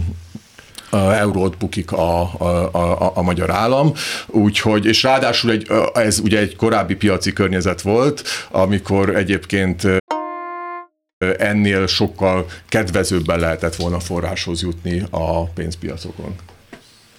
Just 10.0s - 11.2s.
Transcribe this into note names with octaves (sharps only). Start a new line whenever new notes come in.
D#4 F4